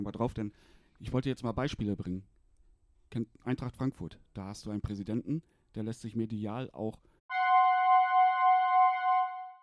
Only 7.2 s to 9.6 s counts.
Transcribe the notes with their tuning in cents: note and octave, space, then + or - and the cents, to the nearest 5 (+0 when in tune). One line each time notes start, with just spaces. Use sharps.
F#5 +0 C6 +0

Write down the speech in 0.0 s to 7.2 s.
nochmal drauf, denn ich wollte jetzt mal Beispiele bringen. Kennt Eintracht Frankfurt, da hast du einen Präsidenten, der lässt sich medial auch